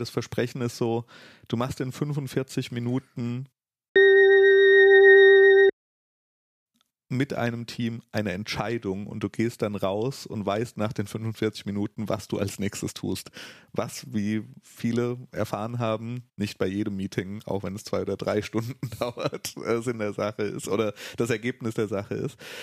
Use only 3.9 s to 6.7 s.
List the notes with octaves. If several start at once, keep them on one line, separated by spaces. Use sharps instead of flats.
G4 A#6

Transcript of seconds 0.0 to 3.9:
das Versprechen ist so, du machst in 45 Minuten